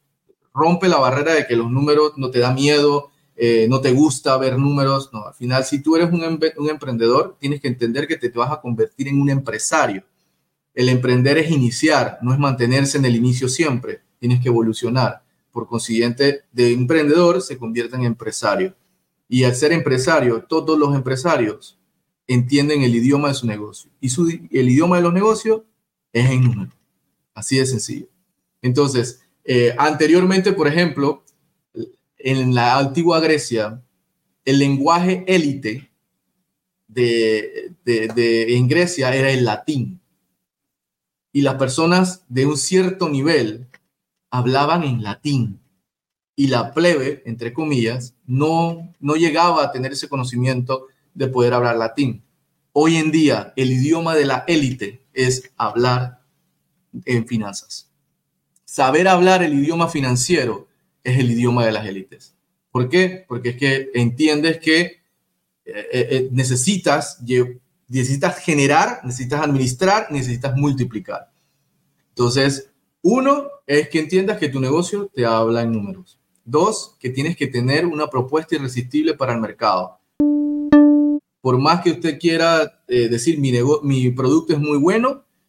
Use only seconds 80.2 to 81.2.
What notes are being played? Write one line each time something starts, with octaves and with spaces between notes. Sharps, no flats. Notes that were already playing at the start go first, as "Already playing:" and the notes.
Already playing: D4
D4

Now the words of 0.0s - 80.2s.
rompe la barrera de que los números no te da miedo, eh, no te gusta ver números. No, al final, si tú eres un, emprendedor, tienes que entender que te, te vas a convertir en un empresario. El emprender es iniciar, no es mantenerse en el inicio siempre tienes que evolucionar. Por consiguiente, de emprendedor se convierte en empresario. Y al ser empresario, todos los empresarios entienden el idioma de su negocio. Y el idioma de los negocios es en número. Así de sencillo. Entonces, eh, anteriormente, por ejemplo, en la antigua Grecia, el lenguaje élite de, en Grecia era el latín. Y las personas de un cierto nivel hablaban en latín y la plebe, entre comillas, no, no llegaba a tener ese conocimiento de poder hablar latín. Hoy en día, el idioma de la élite es hablar en finanzas. Saber hablar el idioma financiero es el idioma de las élites. ¿Por qué? Porque es que entiendes que eh, eh, eh, necesitas, necesitas generar, necesitas administrar, necesitas multiplicar. Entonces, uno es que entiendas que tu negocio te habla en números. Dos, que tienes que tener una propuesta irresistible para el mercado.